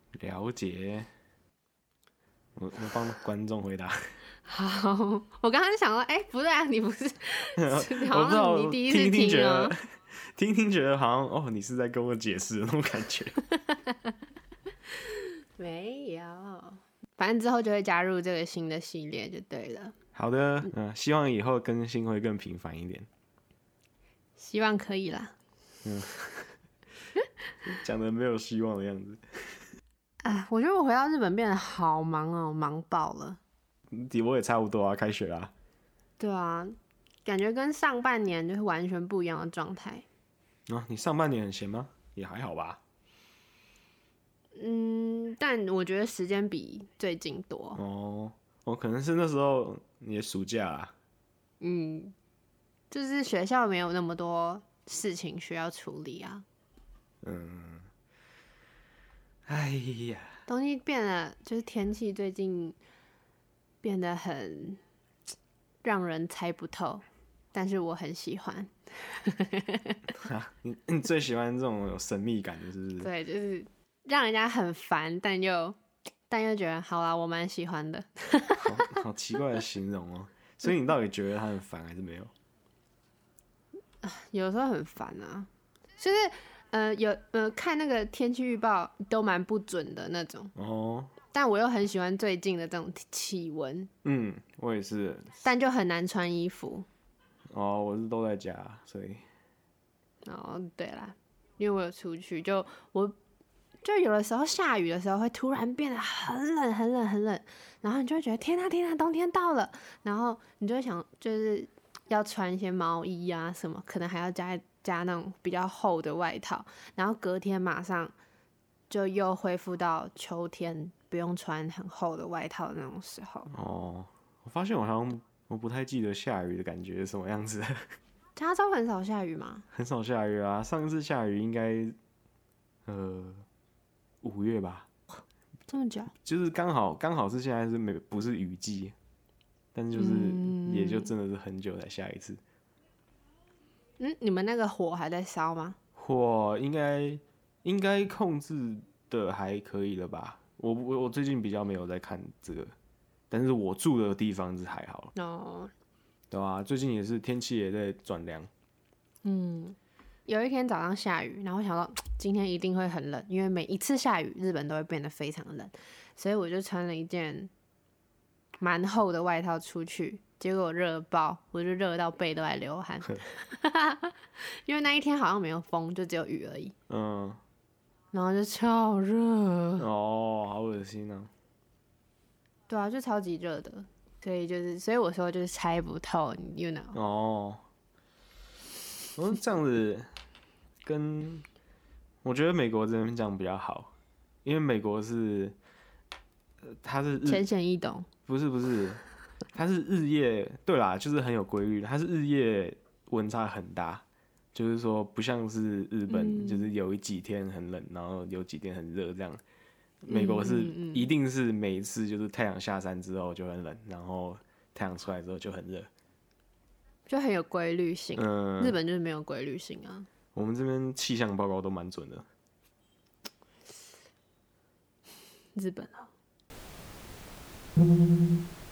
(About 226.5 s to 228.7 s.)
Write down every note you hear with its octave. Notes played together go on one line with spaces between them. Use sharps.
E3 F3